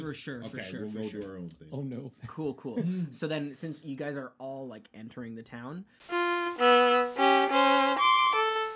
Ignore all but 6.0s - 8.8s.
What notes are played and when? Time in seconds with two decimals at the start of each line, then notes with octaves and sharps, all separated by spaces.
6.10 F4
6.59 B3 E6
7.17 C#4 G4
7.50 C#4 C5
7.99 C6 D6
8.35 A4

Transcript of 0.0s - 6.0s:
For sure, for Okay, sure, we'll for go sure. do our own thing. Oh no. Cool, cool. so then, since you guys are all like entering the town,